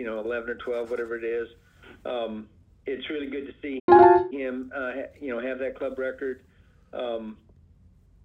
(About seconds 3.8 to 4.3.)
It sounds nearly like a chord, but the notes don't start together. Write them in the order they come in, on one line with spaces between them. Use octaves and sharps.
F4 G#5 F#4 F5 A5